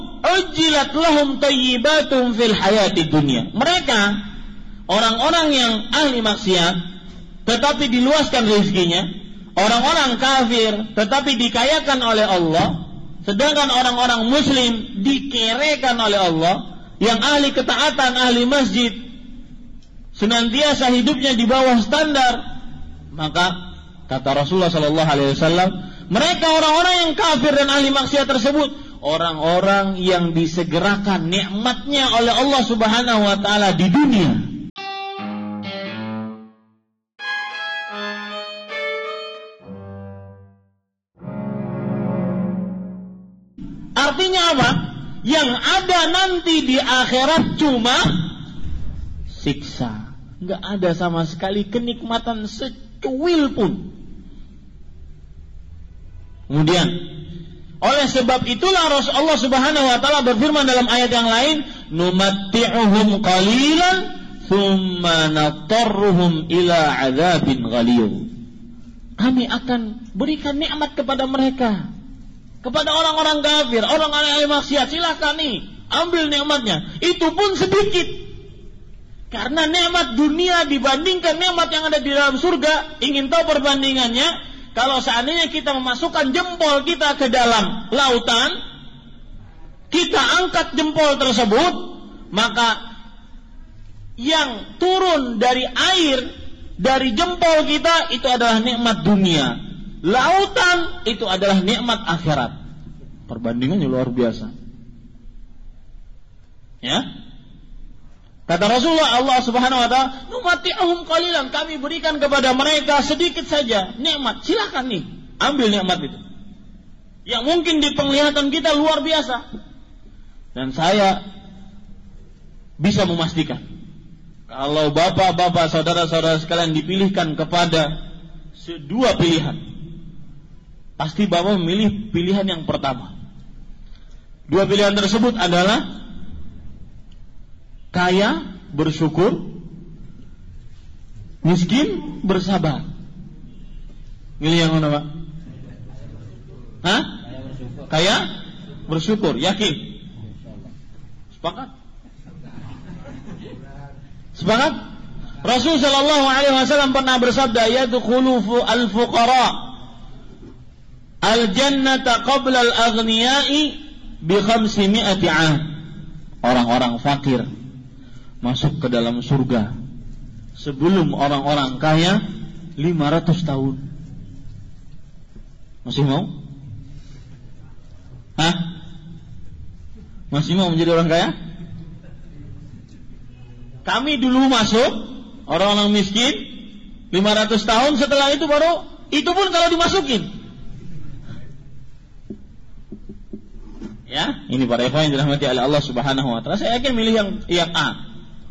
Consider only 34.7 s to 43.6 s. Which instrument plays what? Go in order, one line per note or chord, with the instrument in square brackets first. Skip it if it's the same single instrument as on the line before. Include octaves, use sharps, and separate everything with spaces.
[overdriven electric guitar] G4
G#2
G3
A2
[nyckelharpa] G#5 C6
E5 G#5
G#3 A5
D#5
A4 D5
D#5
[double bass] G2 G3
[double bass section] A#1 C#3 F3 F#3 G#3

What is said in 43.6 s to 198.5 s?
Artinya apa? Yang ada nanti di akhirat cuma siksa nggak ada sama sekali kenikmatan secuil pun. Kemudian, oleh sebab itulah Rasulullah Subhanahu wa taala berfirman dalam ayat yang lain, "Numatti'uhum qalilan thumma natarruhum ila 'adzabin ghaliyun." Kami akan berikan nikmat kepada mereka. Kepada orang-orang kafir, orang-orang yang maksiat, silakan nih, ambil nikmatnya. Itu pun sedikit. Karena nikmat dunia dibandingkan nikmat yang ada di dalam surga, ingin tahu perbandingannya? Kalau seandainya kita memasukkan jempol kita ke dalam lautan, kita angkat jempol tersebut, maka yang turun dari air dari jempol kita itu adalah nikmat dunia. Lautan itu adalah nikmat akhirat. Perbandingannya luar biasa. Ya, Kata Rasulullah Allah Subhanahu wa taala, "Numati'uhum qalilan." Kami berikan kepada mereka sedikit saja nikmat. Silakan nih, ambil nikmat itu. Yang mungkin di penglihatan kita luar biasa. Dan saya bisa memastikan kalau bapak-bapak, saudara-saudara sekalian dipilihkan kepada dua pilihan, pasti bapak memilih pilihan yang pertama. Dua pilihan tersebut adalah kaya bersyukur, miskin bersabar. Milih yang mana pak? Hah? Kaya bersyukur, yakin? Sepakat? Sepakat? Rasul Shallallahu Alaihi Wasallam pernah bersabda, "Yadkhulu al-fuqara al-jannata qabla al-aghniyai bi khamsimi'ati Orang-orang fakir masuk ke dalam surga sebelum orang-orang kaya 500 tahun. Masih mau? Hah? Masih mau menjadi orang kaya? Kami dulu masuk orang-orang miskin 500 tahun setelah itu baru itu pun kalau dimasukin. Ya, ini para ikhwan yang dirahmati oleh Allah Subhanahu wa taala. Saya yakin milih yang yang A.